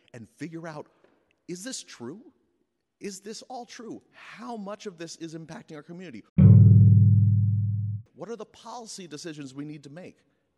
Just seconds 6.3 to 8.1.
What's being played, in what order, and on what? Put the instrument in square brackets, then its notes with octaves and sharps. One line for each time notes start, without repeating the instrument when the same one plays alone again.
[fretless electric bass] G#2 B2 D3 F#3